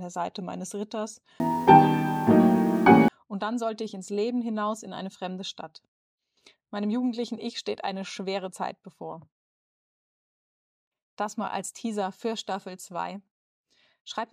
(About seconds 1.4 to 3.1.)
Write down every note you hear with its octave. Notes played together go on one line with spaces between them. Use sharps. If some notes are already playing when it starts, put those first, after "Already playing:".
Already playing: E3 B3 E4 A#5
D#3 G3 B3 G5 A5
A2 F#3 A#3 D#4
A2 E3 G3 A#3 C#4 F#5 G#5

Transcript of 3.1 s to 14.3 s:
und dann sollte ich ins Leben hinaus in eine fremde Stadt. Meinem jugendlichen Ich steht eine schwere Zeit bevor. Das mal als Teaser für Staffel 2. Schreibt